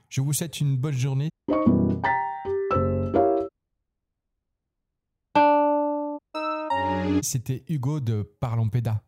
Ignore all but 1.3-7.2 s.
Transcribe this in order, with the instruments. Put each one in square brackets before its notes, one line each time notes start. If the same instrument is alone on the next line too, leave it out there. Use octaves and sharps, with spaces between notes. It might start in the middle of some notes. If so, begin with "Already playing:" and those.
[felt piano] D#4 C5 D#5 C#6
F#2 B2 E3 G3
G5 A#5 A6 B6
G4
F#1 G4 C5 E6
E4 G4 A#4 C#5 F5
[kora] D4
[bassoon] D#4 [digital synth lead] E6
[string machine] F#2 D4 G#4 [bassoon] C#4 [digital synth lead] A#5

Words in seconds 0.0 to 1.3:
Je vous souhaite une bonne journée.